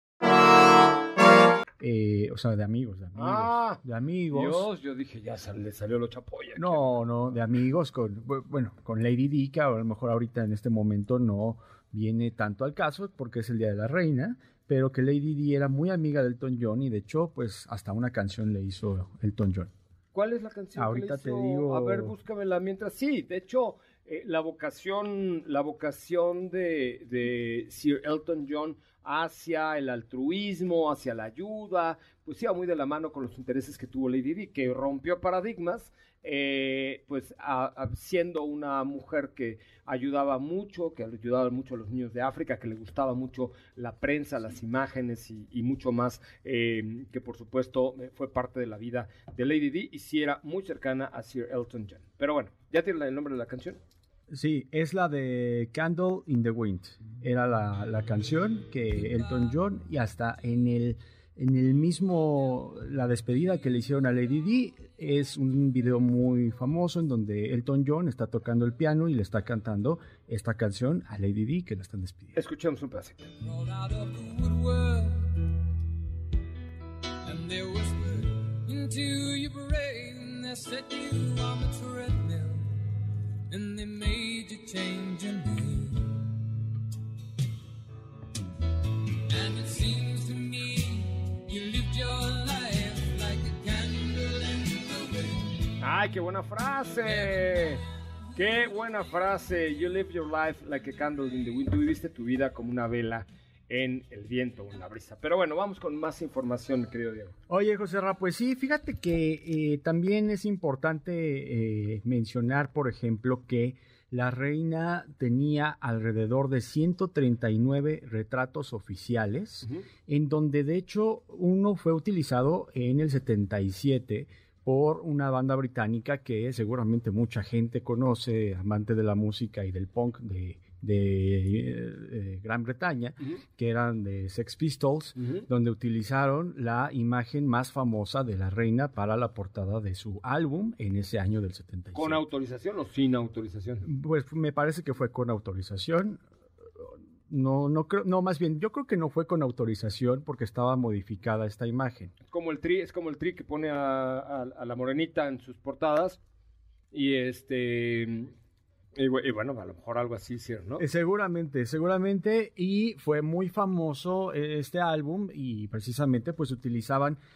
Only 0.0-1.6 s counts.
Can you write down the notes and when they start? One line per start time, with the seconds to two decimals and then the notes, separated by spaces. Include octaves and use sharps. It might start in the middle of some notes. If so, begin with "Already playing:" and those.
0.22 D3 F#3 A#3 E4
1.18 F3 G3 A#3 C#5 D5 F5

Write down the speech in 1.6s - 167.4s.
eh, o sea, de amigos, de amigos. Ah, de amigos. Dios, yo dije, ya sal- le salió lo chapoya. No, no, de amigos con, bu- bueno, con Lady Di, que a lo mejor ahorita en este momento no viene tanto al caso porque es el Día de la Reina, pero que Lady Di era muy amiga de Elton John y de hecho, pues hasta una canción le hizo Elton John. ¿Cuál es la canción? que Ahorita le te hizo? digo- A ver, búscamela mientras. Sí, de hecho, eh, la vocación, la vocación de, de Sir Elton John hacia el altruismo, hacia la ayuda, pues iba muy de la mano con los intereses que tuvo Lady Di, que rompió paradigmas, eh, pues a- a- siendo una mujer que ayudaba mucho, que ayudaba mucho a los niños de África, que le gustaba mucho la prensa, las imágenes y, y mucho más, eh, que por supuesto eh, fue parte de la vida de Lady Di y sí era muy cercana a Sir Elton John. Pero bueno, ¿ya tiene el nombre de la canción? Sí, es la de Candle in the Wind. Era la, la canción que Elton John y hasta en el, en el mismo, la despedida que le hicieron a Lady Di, es un video muy famoso en donde Elton John está tocando el piano y le está cantando esta canción a Lady Di que la están despidiendo. Escuchemos un pedacito. And they made you change your name and it seems to me you lived your life like a candle in the wind ¡Ay, qué buena frase! ¡Qué buena frase! You live your life like a candle in the wind. Tú viviste tu vida como una vela en el viento o en la brisa. Pero bueno, vamos con más información, querido Diego. Oye, José Ra, pues sí, fíjate que eh, también es importante eh, mencionar, por ejemplo, que la reina tenía alrededor de 139 retratos oficiales, en donde de hecho uno fue utilizado en el 77 por una banda británica que seguramente mucha gente conoce, amante de la música y del punk de, de, eh, eh, Gran Bretaña, que eran de Sex Pistols, donde utilizaron la imagen más famosa de la reina para la portada de su álbum en ese año del 77. ¿Con autorización o sin autorización? Pues me parece que fue con autorización. No, no creo, no, más bien, yo creo que no fue con autorización porque estaba modificada esta imagen. Es como el tri, es como el tri que pone a, a- a la morenita en sus portadas. Y este. Y, bu- y bueno, a lo mejor algo así hicieron, ¿no? Eh, Seguramente, seguramente, y fue muy famoso eh, este álbum y precisamente pues utilizaban